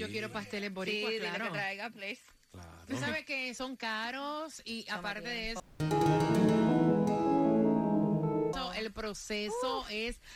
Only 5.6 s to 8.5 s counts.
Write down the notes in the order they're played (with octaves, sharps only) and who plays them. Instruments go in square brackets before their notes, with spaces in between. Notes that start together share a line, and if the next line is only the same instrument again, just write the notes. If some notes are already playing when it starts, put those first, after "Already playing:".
[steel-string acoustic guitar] D#3
[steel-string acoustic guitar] E3 [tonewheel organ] G#4
[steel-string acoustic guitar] E3
[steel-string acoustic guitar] D#3 [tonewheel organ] D#4
[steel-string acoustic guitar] E3
[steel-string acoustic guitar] F#3 [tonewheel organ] A3
[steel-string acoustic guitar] E3 [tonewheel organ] D#4
[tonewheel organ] B3
G#3
[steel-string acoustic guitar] E3 [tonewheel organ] G#4
[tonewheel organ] C#4
A3
D#4
G#3
D#3
A4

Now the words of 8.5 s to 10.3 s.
eso, el proceso es...